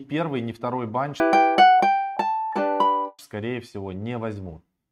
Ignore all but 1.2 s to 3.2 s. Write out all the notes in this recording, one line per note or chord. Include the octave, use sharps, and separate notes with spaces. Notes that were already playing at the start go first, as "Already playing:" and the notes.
Already playing: E4 G4 B4
G5
F#5
G5
A5
D4 G4 B4 A5
B5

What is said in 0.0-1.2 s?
первый, ни второй банч,